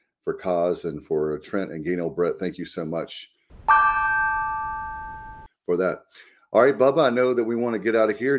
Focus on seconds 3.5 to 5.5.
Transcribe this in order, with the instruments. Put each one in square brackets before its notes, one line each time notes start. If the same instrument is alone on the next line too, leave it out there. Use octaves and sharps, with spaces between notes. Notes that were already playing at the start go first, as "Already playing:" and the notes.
[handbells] A5 D6 G6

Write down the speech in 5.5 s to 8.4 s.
for that. All right, Bubba, I know that we want to get out of here.